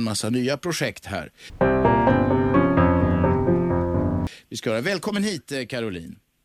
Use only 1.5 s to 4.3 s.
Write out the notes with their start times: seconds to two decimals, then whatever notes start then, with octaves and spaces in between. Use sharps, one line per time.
1.61 C2 C4
1.85 A#2 A#3
2.07 G1 C4
2.30 C3
2.54 F3 C#4
2.77 F2
3.00 G1
3.24 C3
3.47 F3
3.70 F2
3.94 G1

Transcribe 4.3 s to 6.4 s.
Vi ska höra. Välkommen hit eh, Caroline.